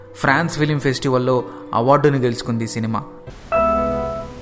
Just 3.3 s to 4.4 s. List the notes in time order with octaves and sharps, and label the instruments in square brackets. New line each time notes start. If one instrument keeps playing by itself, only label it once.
[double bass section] C2 G#3 B3 [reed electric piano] E5 E6